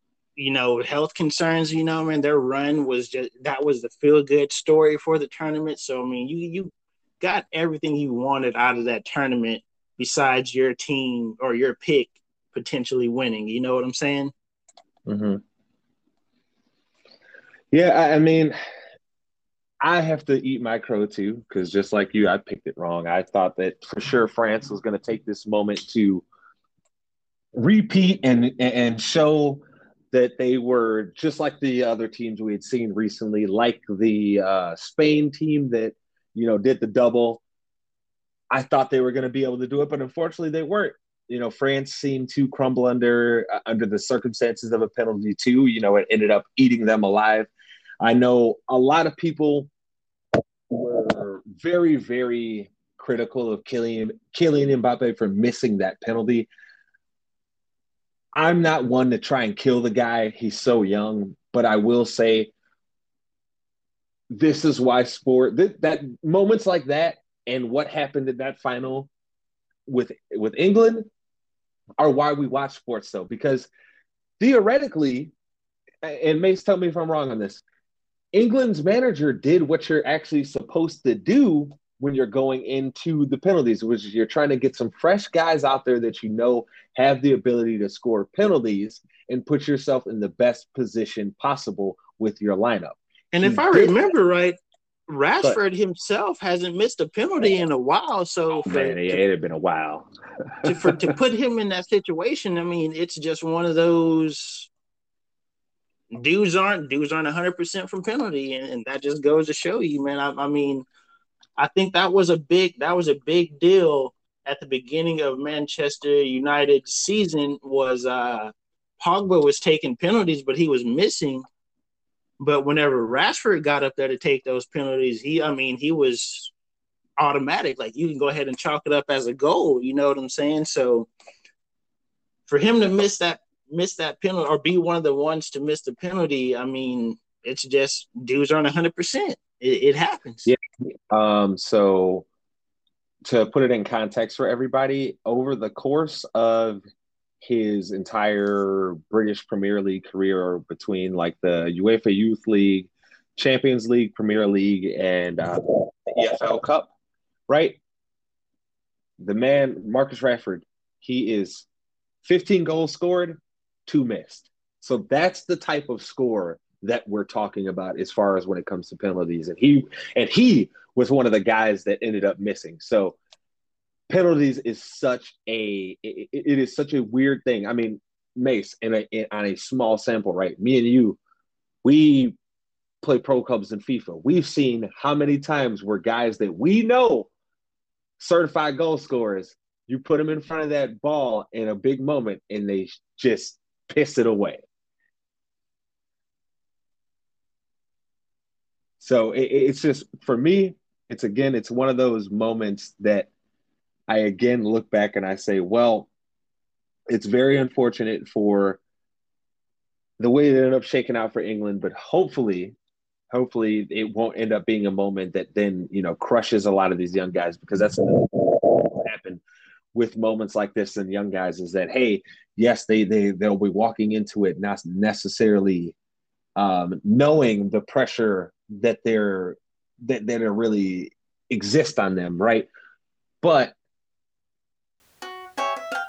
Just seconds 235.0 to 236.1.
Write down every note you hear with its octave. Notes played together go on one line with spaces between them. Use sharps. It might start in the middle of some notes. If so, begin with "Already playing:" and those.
F#4
G4 C#5 E5 G#5
E5
F5 G5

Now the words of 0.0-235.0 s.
you know, health concerns, you know, man, their run was just that was the feel good story for the tournament. So I mean, you you got everything you wanted out of that tournament besides your team or your pick potentially winning. You know what I'm saying? Mm-hmm. Yeah, I, I mean, I have to eat my crow too, because just like you, I picked it wrong. I thought that for sure France was going to take this moment to repeat and and show that they were just like the other teams we had seen recently, like the uh, Spain team that you know did the double. I thought they were going to be able to do it, but unfortunately they weren't. You know, France seemed to crumble under uh, under the circumstances of a penalty too. You know, it ended up eating them alive. I know a lot of people were very, very critical of Kylian Kylian Mbappe for missing that penalty. I'm not one to try and kill the guy. He's so young, but I will say this is why sport that, that moments like that and what happened in that final with with England are why we watch sports though because theoretically and Mace tell me if I'm wrong on this England's manager did what you're actually supposed to do when you're going into the penalties, which is you're trying to get some fresh guys out there that you know have the ability to score penalties and put yourself in the best position possible with your lineup. And he if I did, remember right, Rashford but, himself hasn't missed a penalty in a while. So oh, man, it had been a while. to, for, to put him in that situation, I mean, it's just one of those dudes aren't dudes aren't 100 percent from penalty, and, and, that just goes to show you, man. I, I mean I think that was a big that was a big deal at the beginning of Manchester United season was uh Pogba was taking penalties, but he was missing. But whenever Rashford got up there to take those penalties, he I mean he was automatic. Like you can go ahead and chalk it up as a goal. You know what I'm saying? So for him to miss that miss that penalty or be one of the ones to miss the penalty, I mean, it's just dudes aren't hundred percent. It, happens. Yeah. Um, so to put it in context for everybody, over the course of his entire British Premier League career between like the UEFA Youth League, Champions League, Premier League, and uh, the EFL Cup, right? The man, Marcus Rashford, he is 15 goals scored, two missed. So that's the type of score that we're talking about as far as when it comes to penalties. And he and he was one of the guys that ended up missing. So penalties is such a it, it is such a weird thing. I mean, Mace in a in, on a small sample, right? Me and you, we play pro clubs in FIFA. We've seen how many times where guys that we know certified goal scorers, you put them in front of that ball in a big moment and they just piss it away. So it, it's just for me, it's again, it's one of those moments that I again look back and I say, well, it's very unfortunate for the way it ended up shaking out for England, but hopefully, hopefully it won't end up being a moment that then you know crushes a lot of these young guys because that's with moments like this and young guys is that hey, yes, they they they'll be walking into it not necessarily um, knowing the pressure that they're that that are really exist on them, right? But